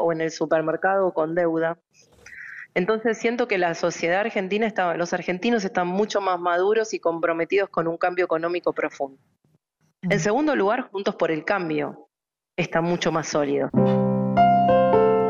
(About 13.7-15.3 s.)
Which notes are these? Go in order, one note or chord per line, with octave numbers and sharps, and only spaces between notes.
C3 G3 C4
F5
C5
A4